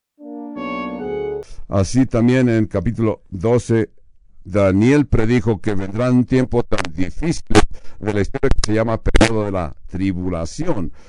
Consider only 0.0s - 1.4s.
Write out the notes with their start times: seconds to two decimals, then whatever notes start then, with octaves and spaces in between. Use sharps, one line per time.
0.21 A#3 D4
0.56 B1 C#5
1.00 D2 G#4 F#5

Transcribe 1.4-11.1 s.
Así también en capítulo 12, Daniel predijo que vendrán un tiempo tan difícil de la historia que se llama periodo de la tribulación.